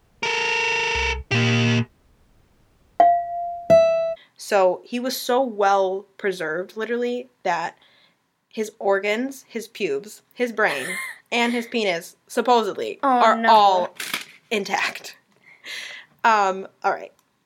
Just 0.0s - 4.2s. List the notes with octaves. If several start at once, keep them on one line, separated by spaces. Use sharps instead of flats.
A4 A#4
C2
A#2 A#3 G4
F5
E5